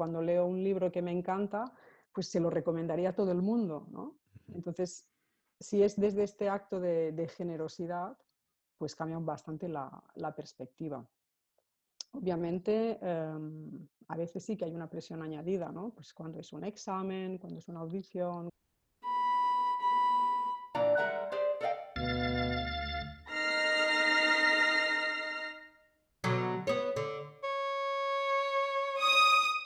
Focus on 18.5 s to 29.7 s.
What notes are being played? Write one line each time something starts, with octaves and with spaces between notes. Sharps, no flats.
B5
B5
A#2 E3 A#3 D4 D5 A#5
G3 G#3 A#4 E5 F#5 A#5
G4 G#4 C5 D5
A4 A#4 D5 D#5 F5 G5
D2 B2 F5 A6
D#4 F6 A#6 C7
B2 D3 F#3
B3 C#5
D3
C#5
D#6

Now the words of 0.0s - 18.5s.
cuando leo un libro que me encanta, pues se lo recomendaría a todo el mundo, ¿no? Entonces, si es desde este acto de, generosidad, pues cambia bastante la, perspectiva. Obviamente, em, a veces sí que hay una presión añadida, ¿no? Pues cuando es un examen, cuando es una audición,